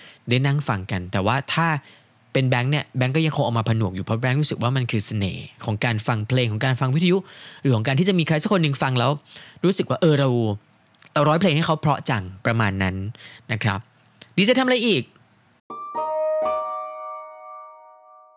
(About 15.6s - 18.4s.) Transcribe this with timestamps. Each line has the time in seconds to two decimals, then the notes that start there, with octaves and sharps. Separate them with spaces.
15.70 D6
15.95 D#5 A#5
16.42 F#5 D6